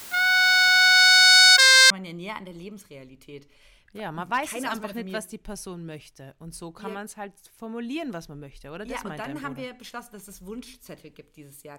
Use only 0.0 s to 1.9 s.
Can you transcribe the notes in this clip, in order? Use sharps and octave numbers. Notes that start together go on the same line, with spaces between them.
F#5
C5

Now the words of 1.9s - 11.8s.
man ja näher an der Lebensrealität. Ja, man weiß es einfach nicht, was die Person möchte. Und so kann Ja. man es halt formulieren, was man möchte, oder? Das Ja, und dann haben wir beschlossen, dass es Wunschzettel gibt dieses Jahr.